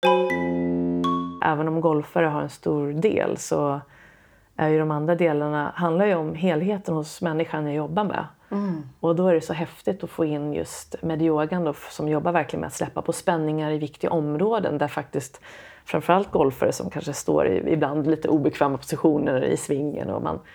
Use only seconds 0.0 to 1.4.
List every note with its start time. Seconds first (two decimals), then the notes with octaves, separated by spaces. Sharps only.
0.03 F#3 C5 G#5 B5
0.30 F2 B6
1.04 C#6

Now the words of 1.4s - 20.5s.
Även om golfare har en stor del så är ju de andra delarna handlar ju om helheten hos människan jag jobbar med. Mm. Och då är det så häftigt att få in just med yogan då, som jobbar verkligen med att släppa på spänningar i viktiga områden där faktiskt framförallt golfare som kanske står i ibland lite obekväma positioner i svingen och man